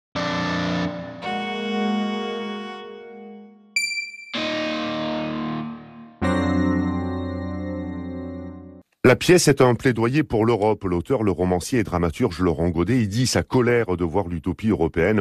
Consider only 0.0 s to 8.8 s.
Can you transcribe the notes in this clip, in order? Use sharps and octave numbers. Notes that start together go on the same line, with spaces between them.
F2 D4
G#3 A#3 F#4
D7
A#2 D#4
F2 F#3 C4 D4 A#6 C7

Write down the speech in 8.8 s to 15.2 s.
La pièce est un plaidoyer pour l'Europe. L'auteur, le romancier et dramaturge Laurent Godet, il dit sa colère de voir l'utopie européenne